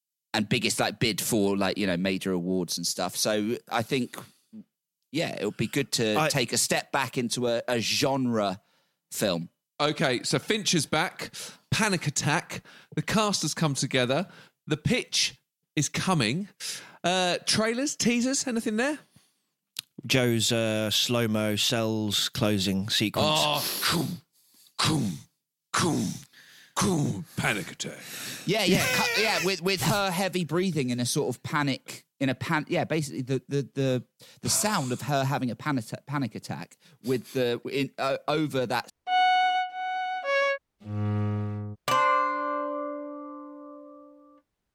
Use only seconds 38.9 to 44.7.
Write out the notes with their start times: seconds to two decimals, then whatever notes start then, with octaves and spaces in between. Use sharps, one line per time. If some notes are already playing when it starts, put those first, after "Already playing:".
39.09 F#5
39.72 F#5
40.25 C#5
40.84 G#2
41.88 D4 C5